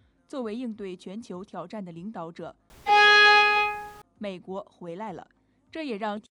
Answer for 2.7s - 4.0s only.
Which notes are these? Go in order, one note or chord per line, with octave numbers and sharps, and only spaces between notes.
G#4 G#5